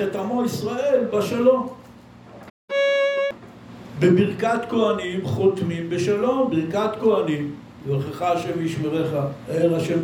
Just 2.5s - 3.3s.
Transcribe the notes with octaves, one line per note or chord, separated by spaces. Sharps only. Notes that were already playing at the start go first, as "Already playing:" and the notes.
C#5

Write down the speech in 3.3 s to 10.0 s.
בברכת כהנים חותמים בשלום, ברכת כהנים, יברכך השם וישמרך, האר השם